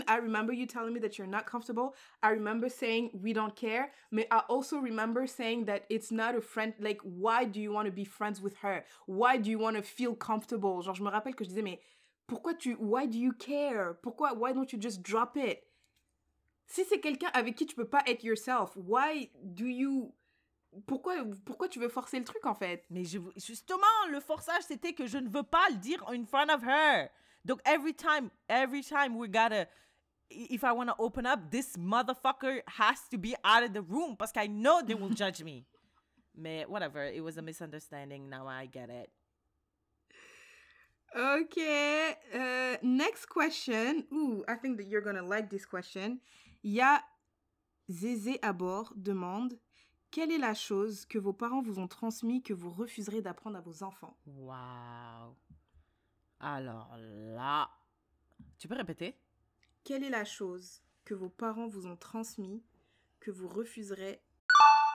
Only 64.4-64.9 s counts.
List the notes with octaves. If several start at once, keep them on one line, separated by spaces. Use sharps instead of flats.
F#6
D6
A5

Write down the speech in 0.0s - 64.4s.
I remember you telling me that you're not comfortable. I remember saying we don't care. Mais I also remember saying that it's not a friend. Like, why do you want to be friends with her? Why do you want to feel comfortable? Genre, je me rappelle que je disais, mais pourquoi tu. Why do you care? Pourquoi. Why don't you just drop it? Si c'est quelqu'un avec qui tu peux pas être yourself, why do you. Pourquoi, pourquoi tu veux forcer le truc en fait? Mais je, justement, le forçage, c'était que je ne veux pas le dire in front of her. Donc, every time, every time we gotta, if I want to open up, this motherfucker has to be out of the room parce I know they will judge me. Mais whatever, it was a misunderstanding. Now I get it. Okay. Uh, next question. Ooh, I think that you're gonna like this question. Ya Zézé à bord demande quelle est la chose que vos parents vous ont transmis que vous refuserez d'apprendre à vos enfants? Wow. Alors là, tu peux répéter? Quelle est la chose que vos parents vous ont transmis que vous refuserez